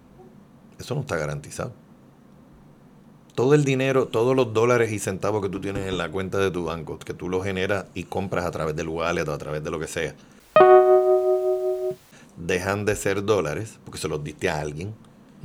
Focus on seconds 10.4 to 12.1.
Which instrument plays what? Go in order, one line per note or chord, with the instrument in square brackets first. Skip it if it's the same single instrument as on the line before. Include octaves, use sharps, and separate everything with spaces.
[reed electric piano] F#4 D#5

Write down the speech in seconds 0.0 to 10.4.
Eso no está garantizado. Todo el dinero, todos los dólares y centavos que tú tienes en la cuenta de tu banco, que tú los generas y compras a través del wallet o a través de lo que sea,